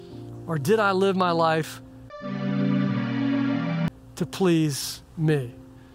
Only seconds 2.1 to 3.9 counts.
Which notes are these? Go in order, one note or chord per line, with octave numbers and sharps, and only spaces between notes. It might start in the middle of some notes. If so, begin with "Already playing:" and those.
Already playing: D5
C#3 G3 B3
B2 A#3 C#4
E3 G3 A#3 D5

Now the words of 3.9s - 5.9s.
to please me?